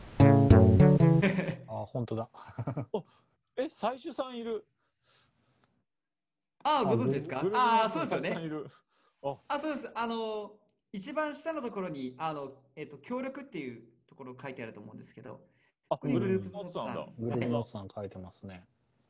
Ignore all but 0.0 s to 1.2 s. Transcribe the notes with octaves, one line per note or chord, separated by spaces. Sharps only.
A2 C#3
F#2 A2
D3 F#3
C#3 E3